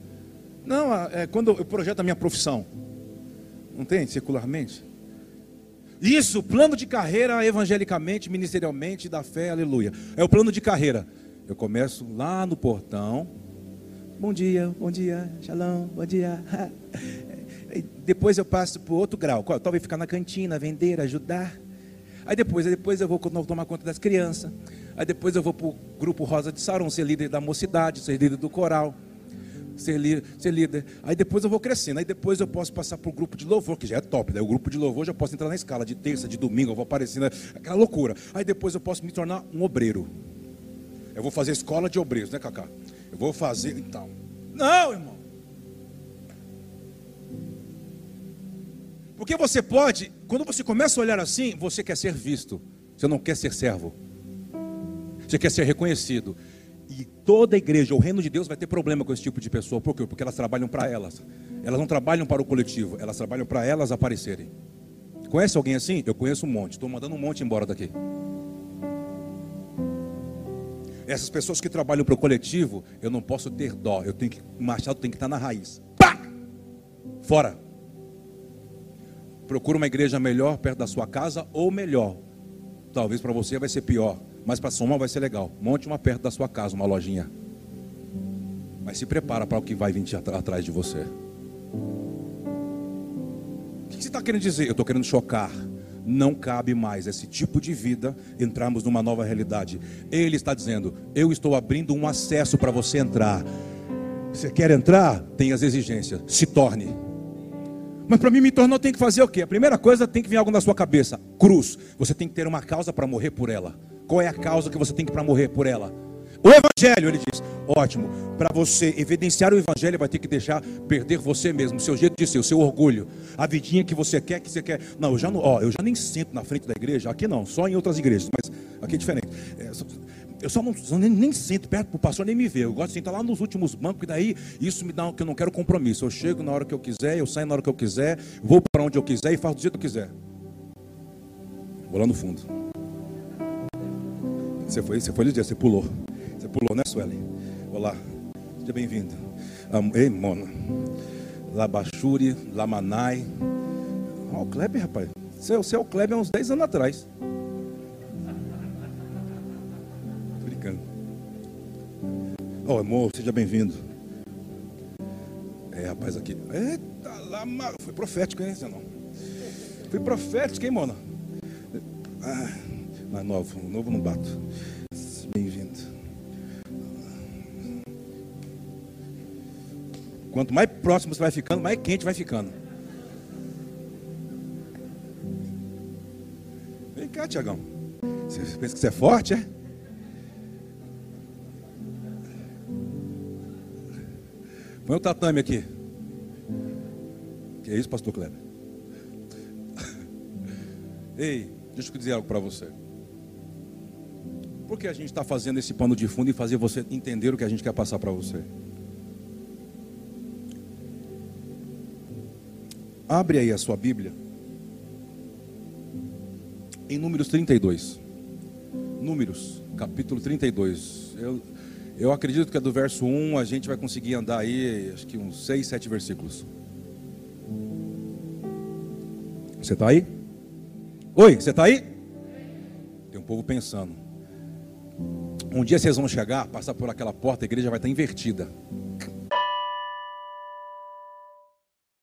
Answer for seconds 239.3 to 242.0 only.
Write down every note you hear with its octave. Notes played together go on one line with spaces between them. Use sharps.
D5 B5